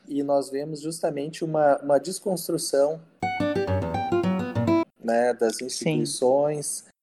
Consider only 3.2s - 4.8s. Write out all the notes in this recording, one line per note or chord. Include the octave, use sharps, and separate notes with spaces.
F#5
D4
G4
F#2
E2
G5
F4
F#3
B3
A#2
E4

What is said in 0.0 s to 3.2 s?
E nós vemos justamente uma, uma desconstrução,